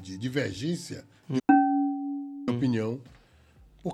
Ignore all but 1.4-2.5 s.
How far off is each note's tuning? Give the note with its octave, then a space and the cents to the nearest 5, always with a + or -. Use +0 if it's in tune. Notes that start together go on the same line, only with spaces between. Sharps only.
C#4 +25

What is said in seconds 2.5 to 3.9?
opinião por